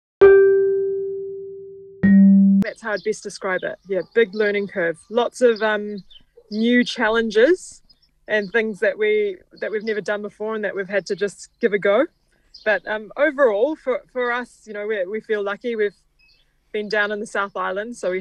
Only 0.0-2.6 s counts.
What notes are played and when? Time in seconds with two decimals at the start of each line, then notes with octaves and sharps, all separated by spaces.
0.21 G4
2.03 G3